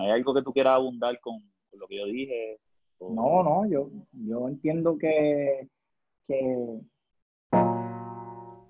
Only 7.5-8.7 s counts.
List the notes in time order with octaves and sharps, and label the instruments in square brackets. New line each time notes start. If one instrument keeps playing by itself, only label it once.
[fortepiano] A#2 F#3 D#5